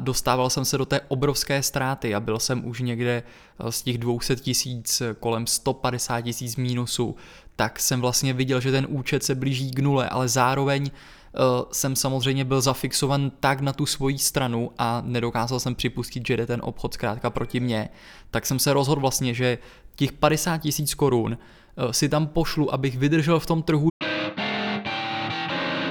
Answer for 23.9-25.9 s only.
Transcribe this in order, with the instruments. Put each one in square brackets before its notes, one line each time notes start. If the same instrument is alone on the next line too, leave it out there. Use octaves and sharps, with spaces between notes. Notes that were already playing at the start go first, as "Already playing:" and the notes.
[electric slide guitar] D#4 E4 B4 C5
G#3 G4 A4 F5 F#5
A2 D3 G5
E3 G5
D3 E3 F3 C4 C#4 D#4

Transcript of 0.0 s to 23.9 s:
dostával jsem se do té obrovské ztráty a byl jsem už někde eh, z těch 200 tisíc kolem 150 tisíc mínusů, tak jsem vlastně viděl, že ten účet se blíží k nule, ale zároveň uh, jsem samozřejmě byl zafixovan tak na tu svoji stranu a nedokázal jsem připustit, že jde ten obchod zkrátka proti mně, tak jsem se rozhodl vlastně, že těch 50 tisíc korun si tam pošlu, abych vydržel v tom trhu